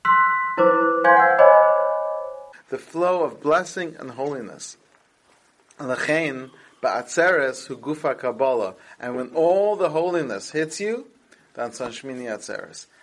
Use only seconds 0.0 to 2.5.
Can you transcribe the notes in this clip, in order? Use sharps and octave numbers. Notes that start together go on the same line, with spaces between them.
C6 E6 F#6 B6
E4 B4 C5 D6
C5 F5 G#5 C6 G6 G#6
F#5 E6
C5 C#5 D#5 G#5 B5 D6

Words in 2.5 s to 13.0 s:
the flow of blessing and holiness. Lechein ba'atzeres hu gufa kabbalah. And when all the holiness hits you, that's on Shmini Atzeres.